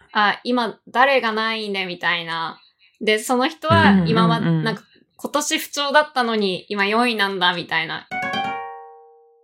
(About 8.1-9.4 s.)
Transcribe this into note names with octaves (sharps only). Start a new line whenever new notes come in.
F#5
C#5
G5
A#4